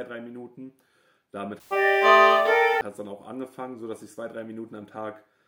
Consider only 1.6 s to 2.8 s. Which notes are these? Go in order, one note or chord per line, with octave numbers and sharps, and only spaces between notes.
G4 D5 D#5
A3 D5 C6 D#6
A4 A#4 G5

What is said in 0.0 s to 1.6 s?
drei Minuten. Damit